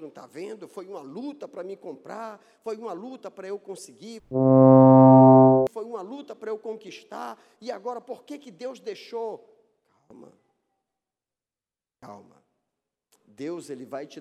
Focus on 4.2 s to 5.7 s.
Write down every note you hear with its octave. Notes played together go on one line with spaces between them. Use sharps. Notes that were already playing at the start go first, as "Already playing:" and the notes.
C3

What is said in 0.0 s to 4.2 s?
não está vendo? Foi uma luta para me comprar, foi uma luta para eu conseguir,